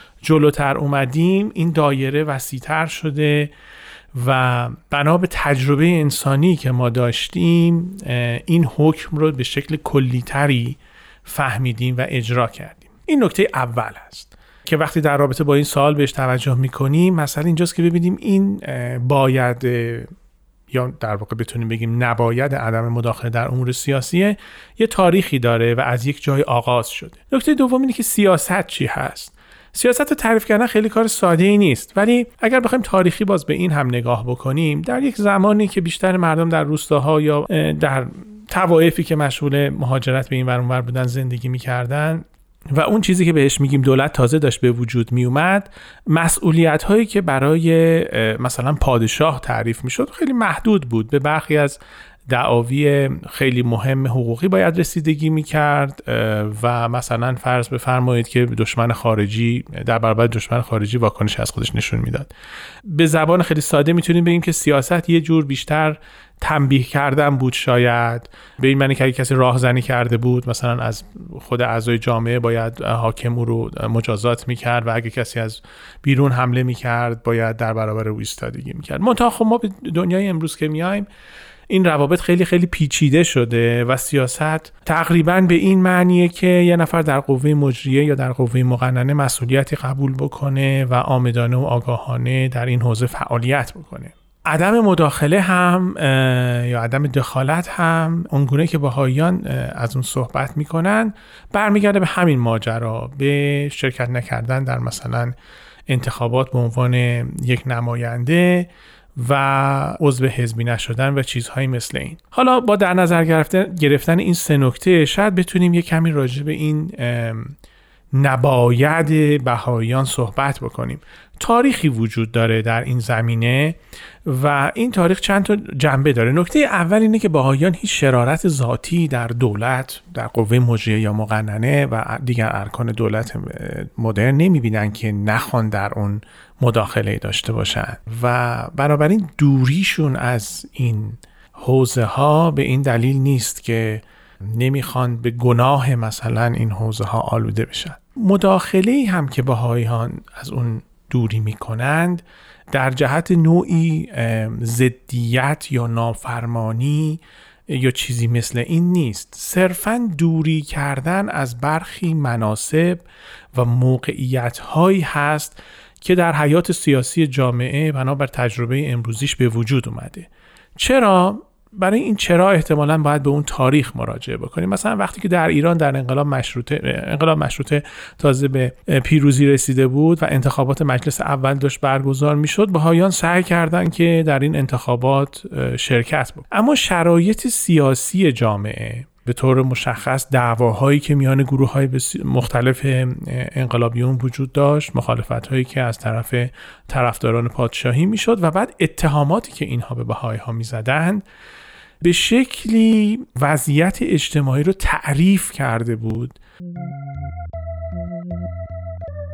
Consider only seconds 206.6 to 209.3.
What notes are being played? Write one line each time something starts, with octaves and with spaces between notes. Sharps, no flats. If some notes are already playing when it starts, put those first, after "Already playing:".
Already playing: F3
C#3 F5
E2
E2 E5
F3
F2 E5
F2
E5
F2 D5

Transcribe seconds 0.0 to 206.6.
جلوتر اومدیم این دایره وسیعتر شده و بنا به تجربه انسانی که ما داشتیم این حکم رو به شکل کلیتری فهمیدیم و اجرا کردیم. این نکته اول است. که وقتی در رابطه با این سال بهش توجه می‌کنیم مثلا اینجاست که ببینیم این باید یا در واقع بتونیم بگیم نباید عدم مداخله در امور سیاسیه یه تاریخی داره و از یک جای آغاز شده. نکته دوم اینه که سیاست چی هست؟ سیاست رو تعریف کردن خیلی کار ساده ای نیست ولی اگر بخوایم تاریخی باز به این هم نگاه بکنیم در یک زمانی که بیشتر مردم در روستاها یا در توائفی که مشغول مهاجرت به این ور بودن زندگی می‌کردن و اون چیزی که بهش میگیم دولت تازه داشت به وجود میومد مسئولیت هایی که برای مثلا پادشاه تعریف می‌شد خیلی محدود بود. به برخی از دعاوی خیلی مهم حقوقی باید رسیدگی می‌کرد و مثلا فرض بفرمایید که دشمن خارجی در برابر دشمن خارجی واکنش از خودش نشون می‌داد. به زبان خیلی ساده می‌تونیم بگیم که سیاست یه جور بیشتر تنبیه کردن بود شاید. به این معنی که کسی راهزنی کرده بود مثلا از خود اعضای جامعه باید حاکم او رو مجازات می‌کرد و اگه کسی از بیرون حمله می‌کرد باید در برابر او ایستادگی می‌کرد. منتها خب ما به دنیای امروز که میایم این روابط خیلی خیلی پیچیده شده و سیاست تقریبا به این معنیه که یه نفر در قوه مجریه یا در قوه مقننه مسئولیتی قبول بکنه و آمدانه و آگاهانه در این حوزه فعالیت بکنه. عدم مداخله هم یا عدم دخالت هم اونگونه که بهاییان از اون صحبت می‌کنن برمیگرده به همین ماجرا به شرکت نکردن در مثلا انتخابات به عنوان یک نماینده و عضو حزبی نشدن و چیزهایی مثل این. حالا با در نظر گرفتن این سه نکته شاید بتونیم یه کمی راجع به این نباید بهاییان صحبت بکنیم. تاریخی وجود داره در این زمینه و این تاریخ چند تا جنبه داره. نکته اول اینه که بهاییان هیچ شرارت ذاتی در دولت در قوه مجریه یا مقننه و دیگر ارکان دولت مدرن نمی‌بینن که نخوان در اون مداخله داشته باشن. و بنابراین دوریشون از این حوزه ها به این دلیل نیست که نمی‌خوان به گناه مثلا این حوزه ها آلوده بشن. مداخله هم که بهاییان از اون دوری می کنند در جهت نوعی زدیت یا نافرمانی یا چیزی مثل این نیست. صرفا دوری کردن از برخی مناسب و موقعیت هایی هست که در حیات سیاسی جامعه بنابر تجربه امروزیش به وجود اومده. چرا؟ برای این چرا احتمالا باید به اون تاریخ مراجعه بکنیم؟ مثلا وقتی که در ایران در انقلاب مشروطه انقلاب مشروطه تازه به پیروزی رسیده بود و انتخابات مجلس اول داشت برگزار می‌شد بهایان سعی کردند که در این انتخابات شرکت بکنند اما شرایط سیاسی جامعه به طور مشخص دعواهایی که میان گروه های مختلف انقلابیون وجود داشت مخالفت هایی که از طرف طرفداران پادشاهی می‌شد و بعد اتهاماتی که اینها به بهایی ها می‌زدند به شکلی وضعیت اجتماعی رو تعریف کرده بود